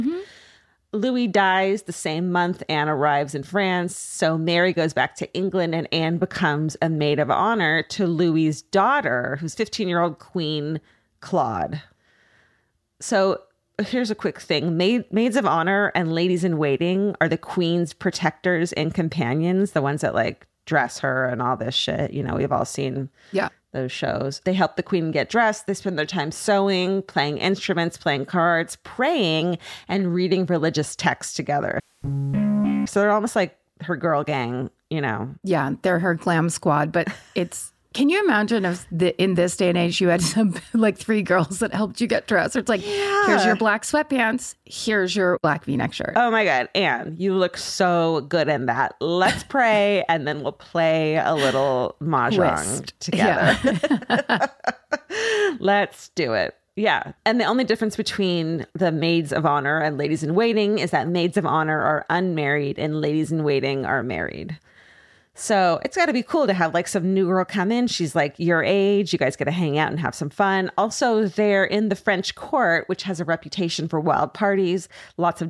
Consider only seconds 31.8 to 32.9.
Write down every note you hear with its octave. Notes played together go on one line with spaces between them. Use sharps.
C#3
G#3
C#4